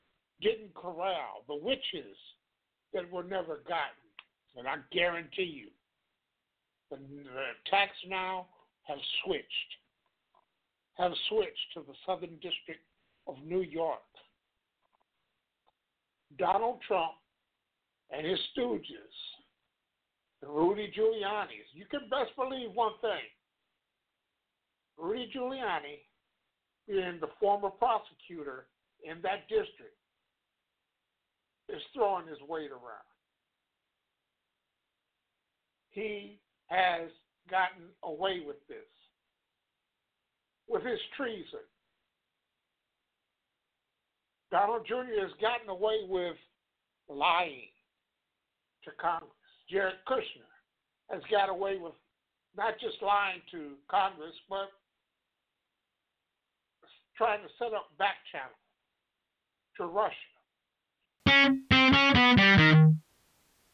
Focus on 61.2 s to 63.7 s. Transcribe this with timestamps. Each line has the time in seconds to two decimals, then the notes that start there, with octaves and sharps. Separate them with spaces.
61.27 C#4
61.72 C4
61.93 C#4
62.15 B3
62.37 G3
62.58 D#3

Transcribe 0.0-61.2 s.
didn't corral, the witches that were never gotten. And I guarantee you, the, the attacks now have switched, have switched to the Southern District of New York. Donald Trump and his stooges Rudy Giuliani's. You can best believe one thing. Rudy Giuliani, being the former prosecutor in that district, is throwing his weight around. He has gotten away with this, with his treason. Donald Jr. has gotten away with lying to Congress. Jared Kushner has got away with not just lying to Congress, but trying to set up back channel to Russia.